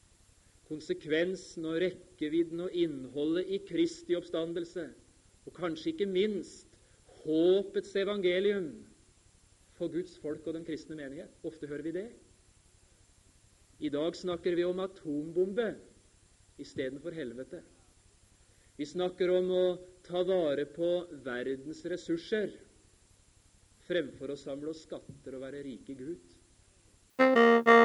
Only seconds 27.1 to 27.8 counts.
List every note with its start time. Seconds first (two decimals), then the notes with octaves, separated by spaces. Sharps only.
27.19 C4
27.35 A#3
27.67 A#3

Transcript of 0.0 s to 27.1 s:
Konsekvensen og rekkevidden og innholdet i Kristi oppstandelse, og kanskje ikke minst håpets evangelium for Guds folk og den kristne menighet. Ofte hører vi det. I dag snakker vi om atombombe istedenfor helvete. Vi snakker om å ta vare på verdens ressurser fremfor å samle oss skatter og være rike Gud.